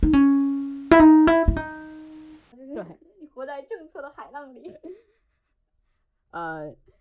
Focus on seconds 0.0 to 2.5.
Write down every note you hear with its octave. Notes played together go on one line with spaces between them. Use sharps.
D#4
C#4
E4
D#4
E4
E4
D#4